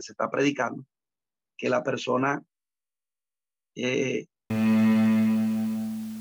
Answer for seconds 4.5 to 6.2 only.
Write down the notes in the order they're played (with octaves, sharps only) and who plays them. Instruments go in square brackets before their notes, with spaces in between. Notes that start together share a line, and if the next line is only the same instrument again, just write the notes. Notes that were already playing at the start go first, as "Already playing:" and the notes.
Already playing: [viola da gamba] A2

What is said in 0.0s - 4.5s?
se está predicando, que la persona, eh,